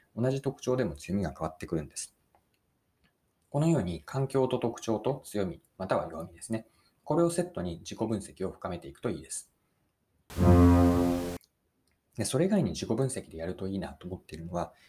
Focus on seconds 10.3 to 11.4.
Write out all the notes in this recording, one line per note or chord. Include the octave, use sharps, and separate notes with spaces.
F2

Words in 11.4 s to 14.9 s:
で、それ以外に自己分析でやるといいなと思っているのは、